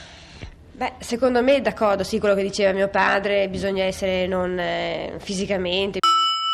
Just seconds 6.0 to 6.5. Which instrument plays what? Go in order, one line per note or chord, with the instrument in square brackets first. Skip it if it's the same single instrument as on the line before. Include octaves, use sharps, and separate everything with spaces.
[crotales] E6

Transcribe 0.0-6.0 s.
Beh, secondo me d'accordo, sì, quello che diceva mio padre, bisogna essere non eh, fisicamente,